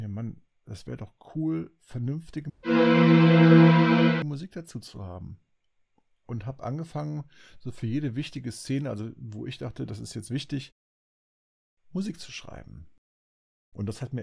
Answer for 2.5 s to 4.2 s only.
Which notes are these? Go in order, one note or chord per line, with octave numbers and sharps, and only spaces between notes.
E3 A#3 E4 B4 C5